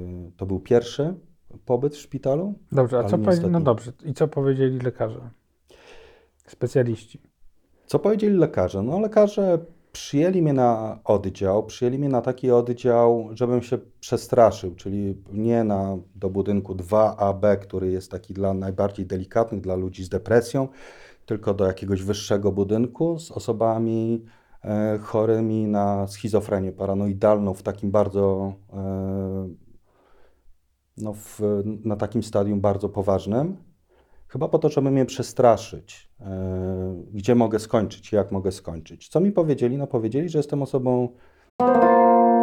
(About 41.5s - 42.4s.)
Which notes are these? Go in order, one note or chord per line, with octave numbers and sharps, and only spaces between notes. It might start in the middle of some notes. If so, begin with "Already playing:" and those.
B3
C5
A#3
F4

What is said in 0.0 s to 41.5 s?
to był pierwszy pobyt w szpitalu. Dobrze, a co? No dobrze, i co powiedzieli lekarze? Specjaliści. Co powiedzieli lekarze? No lekarze przyjęli mnie na oddział, przyjęli mnie na taki oddział, żebym się przestraszył, czyli nie na, do budynku 2AB, który jest taki dla najbardziej delikatnych, dla ludzi z depresją, tylko do jakiegoś wyższego budynku z osobami e, chorymi na schizofrenię paranoidalną w takim bardzo, e, no w, na takim stadium bardzo poważnym. Chyba po to, żeby mnie przestraszyć, e, gdzie mogę skończyć, jak mogę skończyć. Co mi powiedzieli? No powiedzieli, że jestem osobą